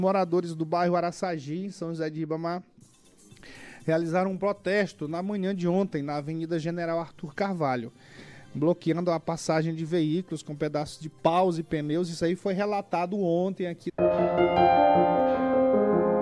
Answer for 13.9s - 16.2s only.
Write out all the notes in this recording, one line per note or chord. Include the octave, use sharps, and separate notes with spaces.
F3 D#5
F3 E5
F3 F5
F3 G5
D4
F3
C4
C4
C4
G#3
F3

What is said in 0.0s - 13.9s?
moradores do bairro Araçagi, São José de Ribamar, realizaram um protesto na manhã de ontem na Avenida General Arthur Carvalho, bloqueando a passagem de veículos com pedaços de paus e pneus. Isso aí foi relatado ontem aqui